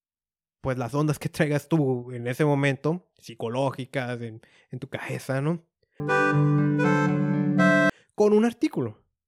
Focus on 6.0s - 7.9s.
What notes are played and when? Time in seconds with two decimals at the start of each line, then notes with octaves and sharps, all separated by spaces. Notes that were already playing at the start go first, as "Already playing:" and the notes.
Already playing: D3 G3
6.08 D4 G4 B4
6.34 D3
6.58 G3
6.78 B4
6.83 F#3 A4 C5
7.08 F#3
7.33 D4
7.58 F#3 C5 E5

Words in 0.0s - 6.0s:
pues las ondas que traigas tú en ese momento, psicológicas, en, tu cabeza, ¿no?